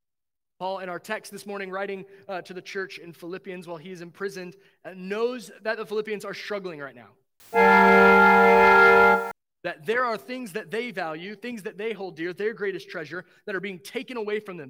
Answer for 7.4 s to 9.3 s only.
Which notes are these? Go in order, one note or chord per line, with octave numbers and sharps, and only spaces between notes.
G3 A#4 F5 G#5 A5